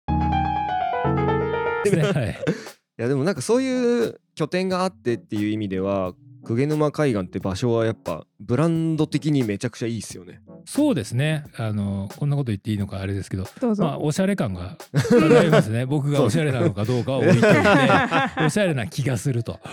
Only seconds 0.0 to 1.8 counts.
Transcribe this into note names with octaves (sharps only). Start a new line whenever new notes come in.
D#2 C#3 F3 A#3 D#4 G#5
G#5
G5
G#5
G#5
F#5
F5
B4
E2 C#3 F#3 B3 E4 A4
G#4
A4
A#4
A#4
A#4